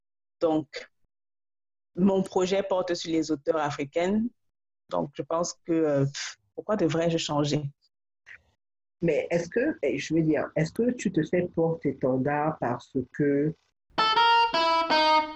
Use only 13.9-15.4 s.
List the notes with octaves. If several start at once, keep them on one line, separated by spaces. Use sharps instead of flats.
A4
A#4
E4
D#4